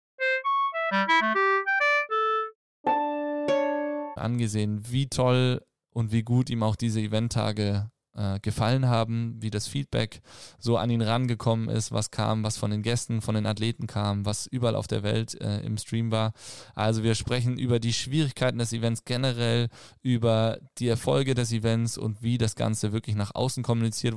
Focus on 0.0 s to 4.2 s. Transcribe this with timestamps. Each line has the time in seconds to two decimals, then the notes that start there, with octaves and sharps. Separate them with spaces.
0.20 C5
0.45 C#6
0.74 E5
0.92 G3
1.08 E4
1.22 A3
1.35 G4
1.67 G5
1.80 D5
2.11 A4
2.87 D4 A5
3.48 C#5